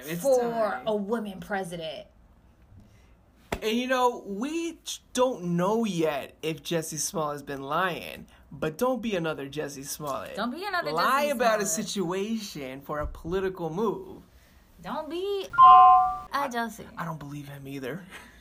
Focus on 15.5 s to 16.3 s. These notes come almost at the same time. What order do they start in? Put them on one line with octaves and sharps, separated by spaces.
F6 C6 F#5 D6